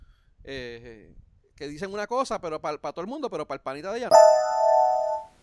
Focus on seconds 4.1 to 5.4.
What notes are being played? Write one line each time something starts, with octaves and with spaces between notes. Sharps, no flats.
D#5 E5 F#5 A5